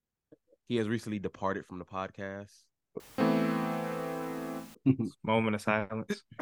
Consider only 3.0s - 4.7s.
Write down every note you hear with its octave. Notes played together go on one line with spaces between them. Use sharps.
E3 A3 B3 C4